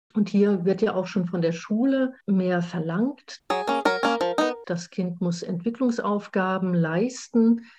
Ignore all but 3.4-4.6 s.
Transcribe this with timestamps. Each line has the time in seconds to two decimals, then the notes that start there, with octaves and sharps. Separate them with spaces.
3.50 F#3 G#4
3.68 A#3 C#4
3.85 F#3 A#4
4.03 A#3 C#4
4.21 F3
4.38 B3 D#4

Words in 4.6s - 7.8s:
Das Kind muss Entwicklungsaufgaben leisten